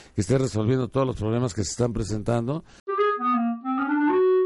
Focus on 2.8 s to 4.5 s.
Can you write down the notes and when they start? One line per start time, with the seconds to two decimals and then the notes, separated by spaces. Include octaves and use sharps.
2.88 G4
2.98 G#4
3.19 B3
3.34 A#3
3.64 C4
3.78 C#4
3.88 D4
3.98 D4
4.09 F#4